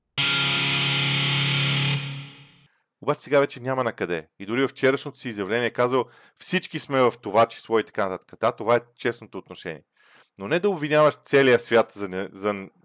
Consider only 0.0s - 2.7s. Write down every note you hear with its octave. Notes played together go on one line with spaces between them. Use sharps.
C#3 F3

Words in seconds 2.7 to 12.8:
обаче сега вече няма на къде. И дори в вчерашното си изявление е казал, всички сме в това число и така нататък. Да, това е честното отношение. Но не да обвиняваш целия свят за, не, за